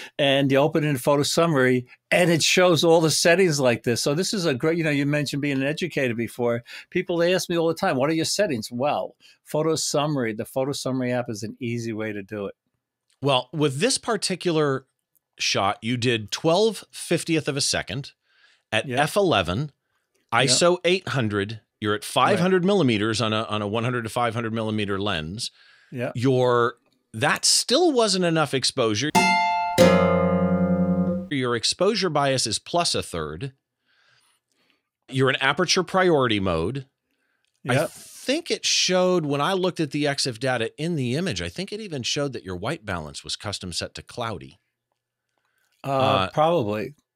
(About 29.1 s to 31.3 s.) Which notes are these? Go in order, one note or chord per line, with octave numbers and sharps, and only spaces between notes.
F5 A5
F#2 F3